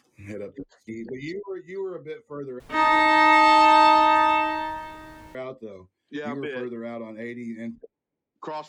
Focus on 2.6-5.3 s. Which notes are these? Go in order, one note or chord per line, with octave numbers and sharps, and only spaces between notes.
D#4 A5